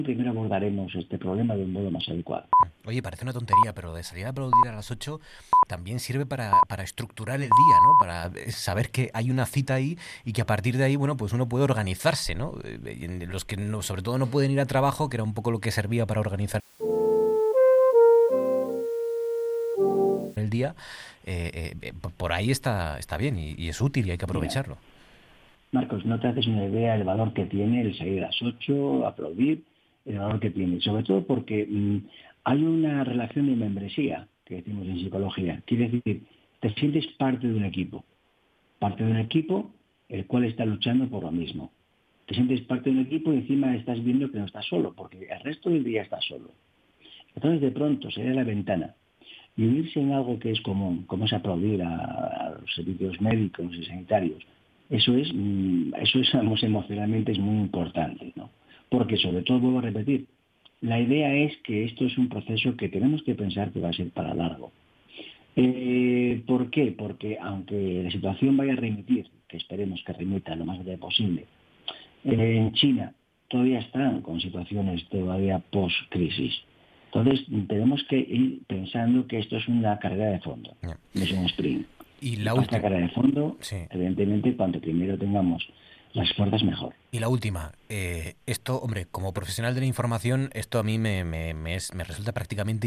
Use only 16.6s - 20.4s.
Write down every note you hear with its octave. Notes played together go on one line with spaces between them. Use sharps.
F2 D#3 A#3 A4
C5
A#4
A#2 G3 C4 C5
A#4
F2 D3 G3 A#3 G4